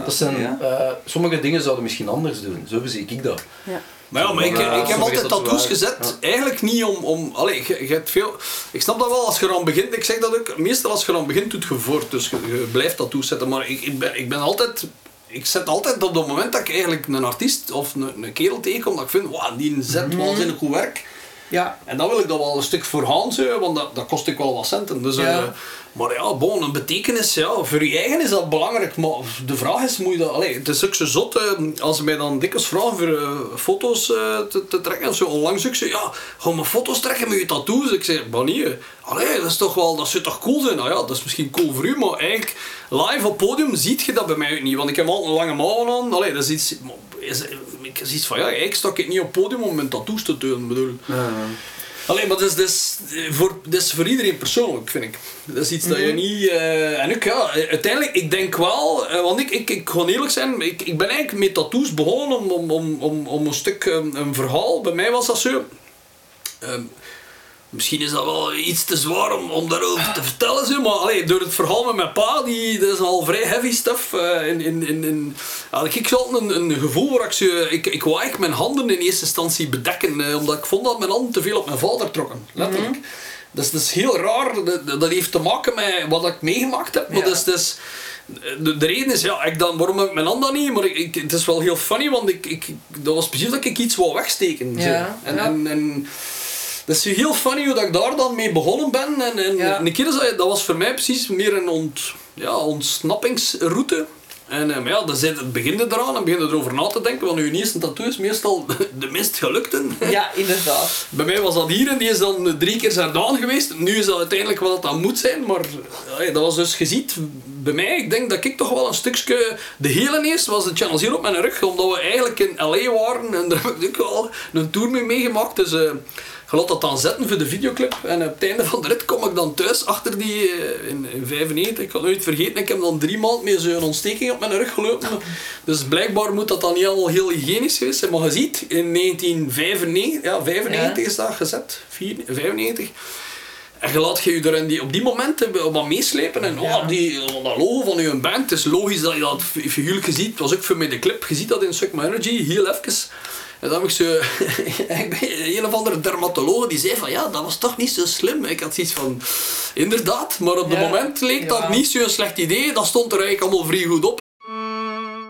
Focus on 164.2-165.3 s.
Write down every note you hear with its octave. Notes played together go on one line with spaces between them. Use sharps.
A3 C#6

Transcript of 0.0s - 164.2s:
Dat zijn, eh, sommige dingen zouden misschien anders doen. Zo zie ik dat. Ja. Maar ja, maar ik, ik heb altijd tattoos gezet, eigenlijk niet om... om allee, je, je hebt veel... Ik snap dat wel, als je eraan begint, ik zeg dat ook, meestal als je eraan begint, doet je voort. Dus je, je blijft tattoos zetten. Maar ik, ik, ben, ik ben altijd... Ik zet altijd op het moment dat ik eigenlijk een artiest of een, een kerel tegenkom, dat ik vind, wauw, die zet waanzinnig goed werk. Ja. En dan wil ik dat wel een stuk voorgaan zetten, want dat, dat kost ik wel wat centen. Dus, Ja. eh, maar ja, bon, een betekenis, ja, voor je eigen is dat belangrijk. Maar de vraag is, moet je dat... Allee, het is ook zo zot, eh, als ze mij dan dikwijls vragen voor eh, foto's te, te trekken. Of zo onlangs ook zo, ja, ga maar foto's trekken met je tattoos. Ik zeg? Allee, dat is toch wel, dat zou toch cool zijn? Nou ja, dat is misschien cool voor u, maar eigenlijk live op podium ziet je dat bij mij ook niet. Want ik heb altijd een lange mouwen aan. Allee, dat is iets... Is, ik is iets van, ja, eigenlijk sta ik niet op podium om mijn tattoos te tonen, bedoel. Alleen, maar dat is, dat, is, eh, voor, dat is voor iedereen persoonlijk, vind ik. Dat is iets dat je niet... eh, en ook, ja, uiteindelijk, ik denk wel... eh, want ik, ik, ik ga eerlijk zijn, ik, ik ben eigenlijk met tattoos begonnen om, om, om, om, om een stuk een verhaal. Bij mij was dat zo... ehm, Misschien is dat wel iets te zwaar om, om daarover te vertellen, zo, maar allee, door het verhaal met mijn pa, die, dat is al vrij heavy stuff. eh, in, in, in, in, had ik altijd een, een gevoel waar ik zo... Ik, ik wou eigenlijk mijn handen in eerste instantie bedekken, eh, omdat ik vond dat mijn handen te veel op mijn vader trokken. Letterlijk. Dus dat is heel raar. Dat, dat heeft te maken met wat ik meegemaakt heb. Maar Ja. dus, dus, de, de reden is, ja, ik dan, waarom heb ik mijn hand dan niet? Maar ik, ik- het is wel heel funny, want ik, ik, dat was precies dat ik iets wou wegsteken. zo. En, ja. en, en dat is heel funny hoe dat ik daar dan mee begonnen ben. En, en Ja. een keer dat, dat was voor mij precies meer een ont, ja, ontsnappingsroute. En eh, maar ja, dan zit het eraan en begin je erover na te denken. Want uw eerste tattoo is meestal de minst gelukte. Ja, inderdaad. Bij mij was dat hier en die is dan drie keer Zardaan geweest. Nu is dat uiteindelijk wat dat moet zijn, maar ja, dat was dus, je ziet, bij mij, ik denk dat ik toch wel een stukje, de hele eerst was de Channel Zero op mijn rug, omdat we eigenlijk in L.A. waren en daar heb ik ook wel een tour mee meegemaakt. Dus eh je laat dat dan zetten voor de videoclip en op het einde van de rit kom ik dan thuis achter die, eh, in, in 95, ik het nooit vergeten, ik heb dan drie maanden met zo'n ontsteking op mijn rug gelopen. Dus blijkbaar moet dat dan niet allemaal heel hygiënisch geweest zijn, maar je ziet, in 1995, ja, 95 is dat gezet, 4, 95. En je laat je je er die, op die momenten wat meeslepen. En Ja. oh, die, dat logo van je band, het is logisch dat je dat fi- figuurlijk ziet. Het was ook voor mij de clip. Je ziet dat in Suck My Energy, heel even. En dan heb ik zo... een of andere dermatoloog die zei van... Ja, dat was toch niet zo slim. Ik had zoiets van... Inderdaad, maar op het Ja. moment leek dat niet zo'n slecht idee. Dat stond er eigenlijk allemaal vrij goed op.